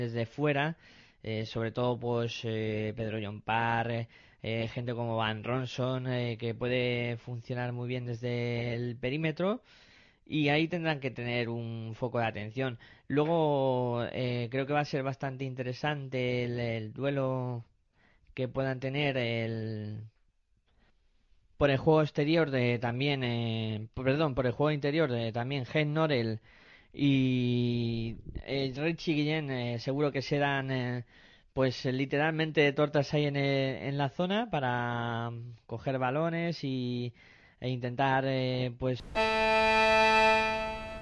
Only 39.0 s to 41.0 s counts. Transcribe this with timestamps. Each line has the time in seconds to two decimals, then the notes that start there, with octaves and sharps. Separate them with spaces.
39.15 A3 E5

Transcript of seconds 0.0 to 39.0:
desde fuera eh, sobre todo pues eh, Pedro John Parr eh, gente como Van Ronson que puede funcionar muy bien desde el perímetro y ahí tendrán que tener un foco de atención. Luego creo que va a ser bastante interesante el duelo que puedan tener el por el juego exterior de también, eh, perdón, por el juego interior de también Gen Norel y el Richie Guillén, eh, seguro que serán eh, pues literalmente tortas ahí en, en la zona para coger balones y, e intentar pues